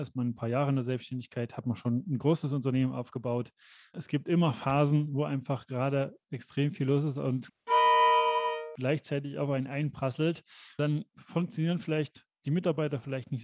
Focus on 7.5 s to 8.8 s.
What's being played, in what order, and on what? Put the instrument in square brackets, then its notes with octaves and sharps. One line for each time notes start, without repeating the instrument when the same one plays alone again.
[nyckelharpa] A#4 D#5 [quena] B5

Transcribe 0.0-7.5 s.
Ist man ein paar Jahre in der Selbstständigkeit, hat man schon ein großes Unternehmen aufgebaut. Es gibt immer Phasen, wo einfach gerade extrem viel los ist und